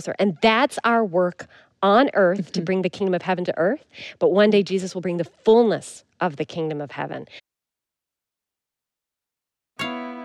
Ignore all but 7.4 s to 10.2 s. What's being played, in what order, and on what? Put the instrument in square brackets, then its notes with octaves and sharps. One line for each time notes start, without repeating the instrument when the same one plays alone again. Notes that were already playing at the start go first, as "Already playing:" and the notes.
[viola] B3 E4 [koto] C#5 F5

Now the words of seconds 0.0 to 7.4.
And that's our work on earth mm-hmm. to bring the kingdom of heaven to earth. But one day Jesus will bring the fullness of the kingdom of heaven.